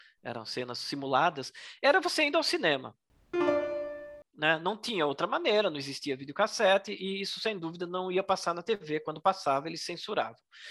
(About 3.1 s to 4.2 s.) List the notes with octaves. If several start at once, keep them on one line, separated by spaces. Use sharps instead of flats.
F4
D4
D5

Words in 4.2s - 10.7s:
Né? Não tinha outra maneira, não existia videocassete e isso sem dúvida não ia passar na TV. Quando passava, eles censuravam.